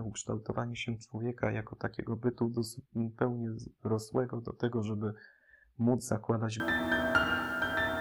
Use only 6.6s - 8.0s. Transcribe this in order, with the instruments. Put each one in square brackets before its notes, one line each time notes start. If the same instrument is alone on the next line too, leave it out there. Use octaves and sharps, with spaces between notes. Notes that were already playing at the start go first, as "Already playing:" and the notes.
Already playing: [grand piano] E3 B3 E4 A4 D5 [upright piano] G6
[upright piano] A6
G6
F6
G6
A6